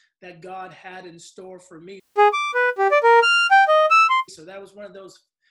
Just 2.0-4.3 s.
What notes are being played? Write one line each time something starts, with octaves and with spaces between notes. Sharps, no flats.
G#4
D6
B4
G4
D5
A#4
F6
G5
D#5
E6
C6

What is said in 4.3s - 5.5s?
So that was one of those